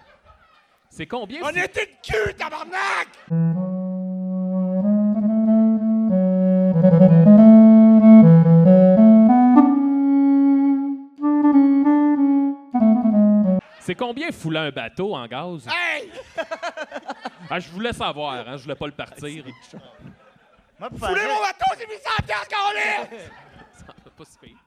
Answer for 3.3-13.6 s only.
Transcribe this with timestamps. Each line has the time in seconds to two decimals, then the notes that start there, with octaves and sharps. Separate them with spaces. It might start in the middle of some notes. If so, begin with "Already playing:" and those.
Already playing: E3
3.54 F#3
4.82 G#3
5.14 A3
5.21 G#3
5.28 A3
5.46 A3
5.78 A3
6.10 F#3
6.74 E3
6.83 F#3
6.91 E3
7.00 F#3
7.09 E3
7.25 G#3
7.38 A3
8.01 A3
8.23 E3
8.44 E3
8.65 F#3
8.97 A3
9.29 B3
9.56 D4
9.61 C#4
11.20 D4
11.43 D4
11.53 C#4
11.85 D4
12.17 C#4
12.74 B3
12.80 A3
12.94 B3
13.03 A3
13.12 G#3
13.44 F#3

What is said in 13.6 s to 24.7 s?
C'est combien fouler un bateau en gaz? Hey! Ah, je voulais savoir, hein, je voulais pas le partir. Moi, pour rire, mon bateau, c'est 800$, piastres, calice! pas si pire.